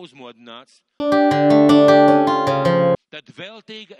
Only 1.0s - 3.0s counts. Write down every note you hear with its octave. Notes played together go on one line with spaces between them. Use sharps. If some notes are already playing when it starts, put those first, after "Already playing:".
Already playing: D4
G4
D3
A3
D4
G4
C#4
F4
C#3
F3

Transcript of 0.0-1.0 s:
uzmodināts,